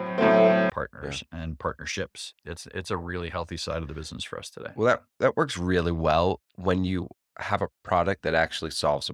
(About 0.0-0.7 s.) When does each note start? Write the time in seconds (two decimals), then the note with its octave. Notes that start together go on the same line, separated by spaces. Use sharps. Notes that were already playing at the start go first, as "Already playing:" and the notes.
Already playing: A2 F#3 C4
0.18 A2 F#3 A3 C4